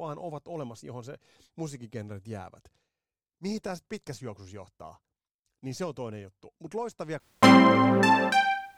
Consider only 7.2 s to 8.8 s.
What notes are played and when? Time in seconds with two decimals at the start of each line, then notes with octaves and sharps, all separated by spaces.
7.43 A2 G3 C4 C6
8.03 A5
8.32 G5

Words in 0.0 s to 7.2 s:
vaan ovat olemassa, johon se musiikkigenret jäävät. Mihin tämä pitkässä juoksussa johtaa? Niin se on toinen juttu. Mutta loistavia